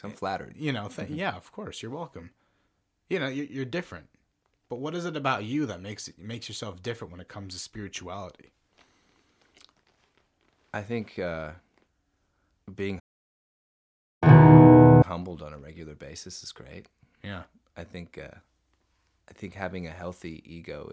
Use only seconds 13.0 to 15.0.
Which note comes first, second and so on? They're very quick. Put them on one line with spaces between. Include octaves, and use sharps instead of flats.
E2 D#3 B2